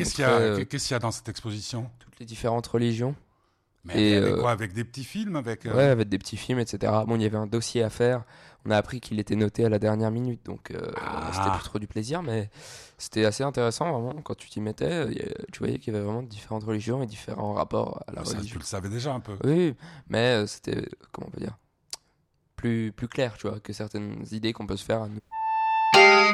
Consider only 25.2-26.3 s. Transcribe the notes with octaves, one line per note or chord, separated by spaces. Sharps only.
A5
G#3 G4 F5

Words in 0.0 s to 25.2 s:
qu'il y, qu'est-ce qu'il y a dans cette exposition? toutes les différentes religions. Mais Et, avec euh, quoi? Avec des petits films avec, euh, Ouais, avec des petits films, etc. Bon, il y avait un dossier à faire. On a appris qu'il était noté à la dernière minute, donc euh, Ah. c'était plus trop du plaisir, mais c'était assez intéressant vraiment quand tu t'y mettais. tu voyais qu'il y avait vraiment différentes religions et différents rapports à la ça, tu religion. le savais déjà un peu. Oui, mais c'était comment on peut dire? Plus plus clair, tu vois, que certaines idées qu'on peut se faire à nous.